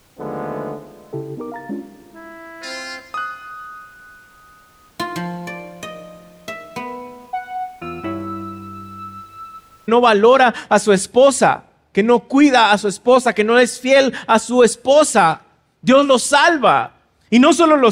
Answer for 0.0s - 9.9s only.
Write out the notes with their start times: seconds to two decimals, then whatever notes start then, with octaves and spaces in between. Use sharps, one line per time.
0.19 D#2 D3 F3 G#3 A3 B3
1.13 C#3 E4 G4 A4
1.37 B3 D#4 G4 A#4 D6
1.52 F5 A#5 A6
1.69 G#3 C#4 D4 F4
2.14 E4
2.62 C4 F4
3.14 D#6 F#6
5.00 F4
5.16 F3
5.47 D5
5.83 D#5
6.48 E5
6.76 B3
7.33 F#5
7.81 E2 F4 E6
8.03 G2 E4 C#5